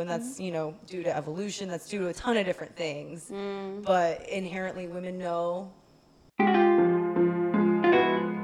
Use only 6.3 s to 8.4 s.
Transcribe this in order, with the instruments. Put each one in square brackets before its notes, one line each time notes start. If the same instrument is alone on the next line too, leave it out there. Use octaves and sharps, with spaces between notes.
[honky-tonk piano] G#3 [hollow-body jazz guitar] G4
[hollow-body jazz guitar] F#4
F4 G4
[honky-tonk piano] F3
F3
G#3
[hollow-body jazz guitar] F4
[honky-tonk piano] B3 [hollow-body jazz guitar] E4 F#4